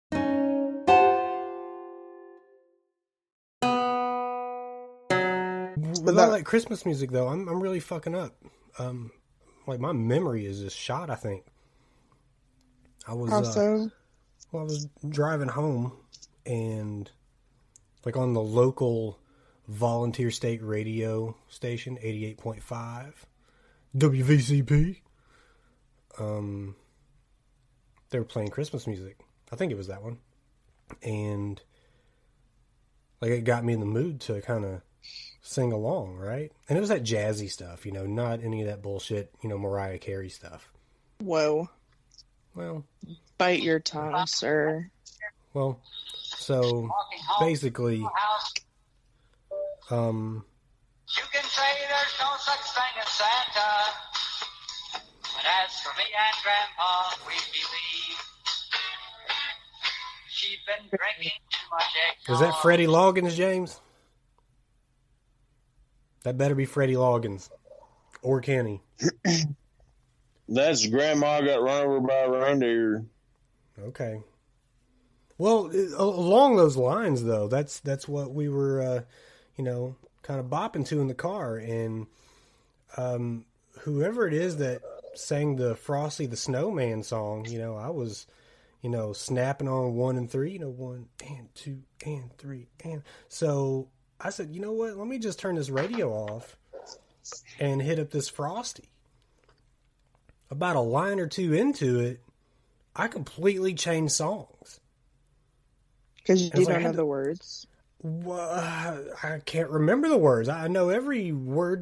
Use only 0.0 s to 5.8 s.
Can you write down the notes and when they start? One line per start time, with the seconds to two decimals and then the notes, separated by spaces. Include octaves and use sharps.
0.12 C#4 D#4
0.87 F4 G4 C5 F#5 A5
3.62 B3
5.10 F#3